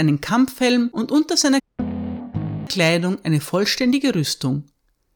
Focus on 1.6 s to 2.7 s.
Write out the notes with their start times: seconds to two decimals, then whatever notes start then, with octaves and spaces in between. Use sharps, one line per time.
1.79 F2 G#3 B3
2.35 A1 G#2 D#3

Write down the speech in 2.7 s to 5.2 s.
Kleidung eine vollständige Rüstung.